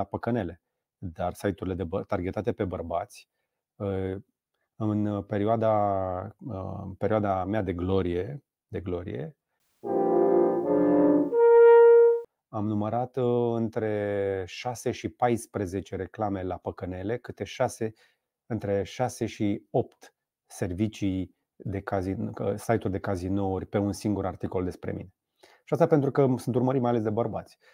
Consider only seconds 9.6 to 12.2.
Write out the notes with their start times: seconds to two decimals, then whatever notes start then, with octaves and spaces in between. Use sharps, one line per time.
9.85 G2 A#2 F3 E4 F4 G4
10.63 F#2 C#3 F3 D4
11.33 A#4